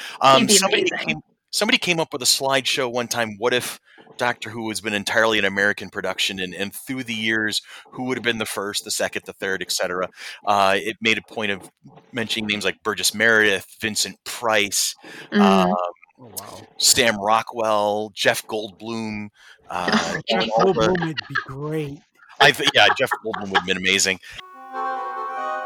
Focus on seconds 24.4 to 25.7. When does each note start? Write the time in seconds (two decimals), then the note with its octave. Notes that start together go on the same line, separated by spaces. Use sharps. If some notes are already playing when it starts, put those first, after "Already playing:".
Already playing: F#4
24.54 C4
24.73 F#4 A4 C5
24.84 C5
24.94 F#4 B4
25.15 F#4 A4 C5
25.29 G5
25.36 C4 D#5 F#5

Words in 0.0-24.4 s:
Um, somebody came. Somebody came up with a slideshow one time. What if Doctor Who has been entirely an American production, and, and through the years, who would have been the first, the second, the third, etc. Uh, it made a point of mentioning names like Burgess Meredith, Vincent Price, Mm. um, Oh, wow. Sam Rockwell, Jeff Goldblum. Uh, Any all the- Goldblum would be great. I th- yeah, Jeff Goldblum would have been amazing.